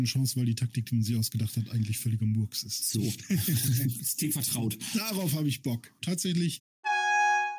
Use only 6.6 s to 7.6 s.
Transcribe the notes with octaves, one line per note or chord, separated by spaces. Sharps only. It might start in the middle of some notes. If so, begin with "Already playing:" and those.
F#4 G#5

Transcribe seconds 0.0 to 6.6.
Chance, weil die Taktik, die man sich ausgedacht hat, eigentlich völliger Murks ist. So. ist dir vertraut. Darauf habe ich Bock. Tatsächlich,